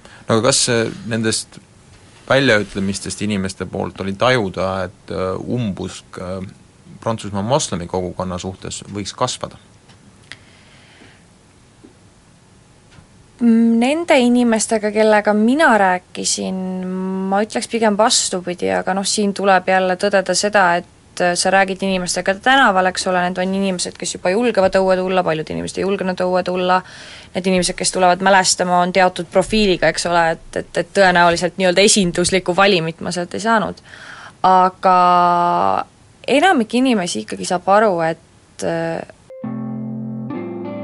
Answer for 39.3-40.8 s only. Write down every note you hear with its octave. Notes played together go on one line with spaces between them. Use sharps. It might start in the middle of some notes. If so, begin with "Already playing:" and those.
Already playing: C5
C3 A3 C4
D4
A2 G3 C4 F4
D4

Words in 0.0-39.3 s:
no aga kas nendest väljaütlemistest inimeste poolt oli tajuda, et äh, umbusk äh, Prantsusmaa moslemi kogukonna suhtes võiks kasvada? Nende inimestega, kellega mina rääkisin, ma ütleks pigem vastupidi, aga noh, siin tuleb jälle tõdeda seda, et äh, sa räägid inimestega tänaval, eks ole, need on inimesed, kes juba julgevad õue tulla, paljud inimesed ei julgenud õue tulla, need inimesed, kes tulevad mälestama, on teatud profiiliga, eks ole, et, et, et tõenäoliselt nii-öelda esinduslikku valimit ma sealt ei saanud. aga enamik inimesi ikkagi saab aru, et,